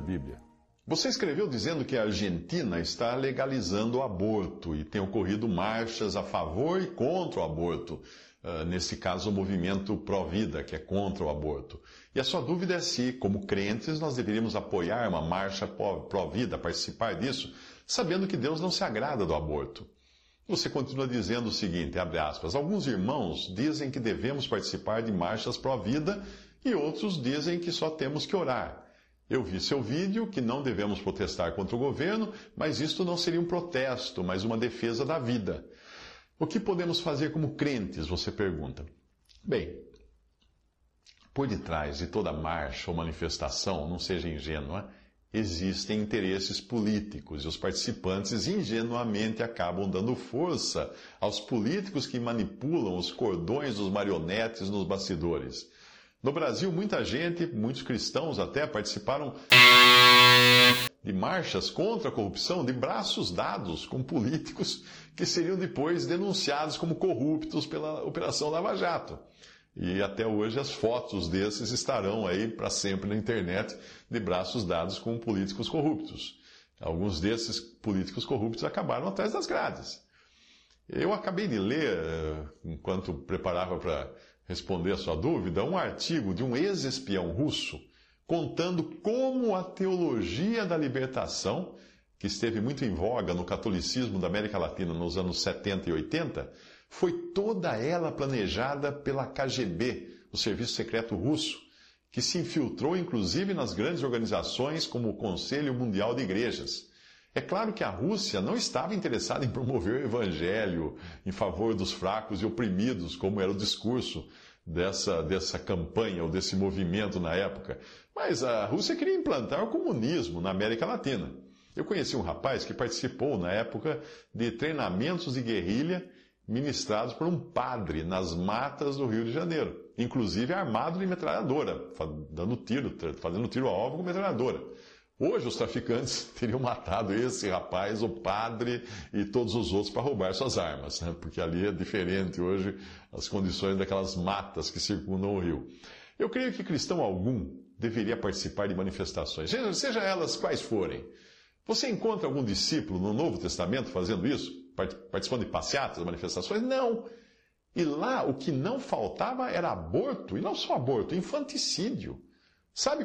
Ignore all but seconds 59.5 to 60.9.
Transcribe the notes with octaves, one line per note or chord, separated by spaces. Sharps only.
B2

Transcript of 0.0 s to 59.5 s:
Bíblia. Você escreveu dizendo que a Argentina está legalizando o aborto e tem ocorrido marchas a favor e contra o aborto. Uh, nesse caso, o movimento pró-vida, que é contra o aborto. E a sua dúvida é se, como crentes, nós deveríamos apoiar uma marcha pró-vida, participar disso, sabendo que Deus não se agrada do aborto. Você continua dizendo o seguinte, abre aspas, alguns irmãos dizem que devemos participar de marchas pró-vida e outros dizem que só temos que orar. Eu vi seu vídeo que não devemos protestar contra o governo, mas isto não seria um protesto, mas uma defesa da vida. O que podemos fazer como crentes? Você pergunta. Bem, por detrás de toda marcha ou manifestação, não seja ingênua, existem interesses políticos e os participantes ingenuamente acabam dando força aos políticos que manipulam os cordões dos marionetes nos bastidores. No Brasil, muita gente, muitos cristãos até, participaram